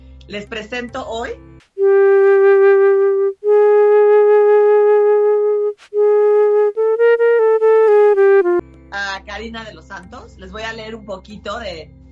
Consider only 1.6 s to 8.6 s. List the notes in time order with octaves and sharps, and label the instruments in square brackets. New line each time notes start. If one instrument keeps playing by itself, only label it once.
[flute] G4
G#4
G#4
A4
A#4
A#4
A4
A4
G#4
G4
F4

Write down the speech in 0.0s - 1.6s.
les presento hoy